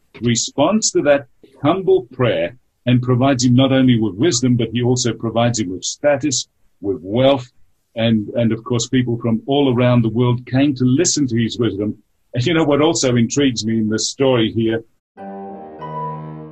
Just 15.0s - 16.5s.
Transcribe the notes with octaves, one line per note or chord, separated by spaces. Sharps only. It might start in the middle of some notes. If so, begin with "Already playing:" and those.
G2 G3 G4 B4 D5 G5
D#2 D#3
D#2 D#3 B4 D#5 B5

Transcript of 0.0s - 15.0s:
responds to that humble prayer and provides him not only with wisdom, but he also provides him with status, with wealth, and, and of course people from all around the world came to listen to his wisdom. And you know what also intrigues me in this story here